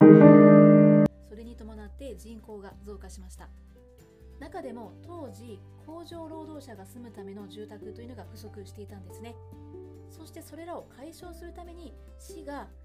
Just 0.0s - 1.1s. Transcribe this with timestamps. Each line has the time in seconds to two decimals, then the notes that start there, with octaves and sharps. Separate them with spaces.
0.01 D#3 G#3 D#4
0.21 D4